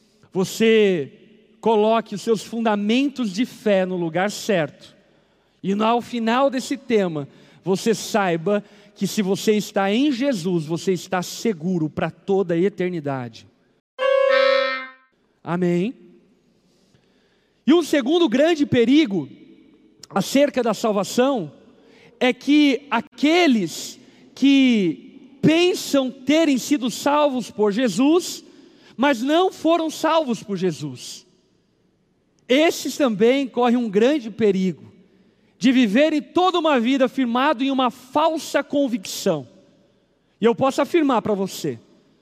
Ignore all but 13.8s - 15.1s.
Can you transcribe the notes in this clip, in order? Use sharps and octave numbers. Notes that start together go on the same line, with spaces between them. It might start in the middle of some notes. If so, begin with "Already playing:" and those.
C5 C#5
C4